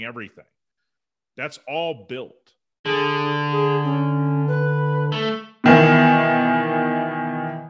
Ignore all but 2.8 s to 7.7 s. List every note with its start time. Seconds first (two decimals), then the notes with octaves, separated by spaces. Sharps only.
2.86 D3 G#4
3.52 G#4
3.84 C#4
4.48 B4
5.12 A3
5.64 B2 D#3 E3